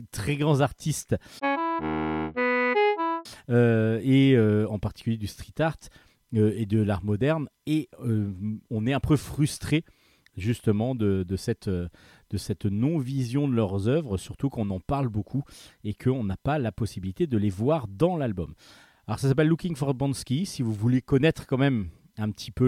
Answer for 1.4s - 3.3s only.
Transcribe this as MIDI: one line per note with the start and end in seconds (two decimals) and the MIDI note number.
1.43 1.54 61
1.57 1.76 64
1.80 2.26 39
2.37 2.71 59
2.75 2.91 68
2.98 3.16 64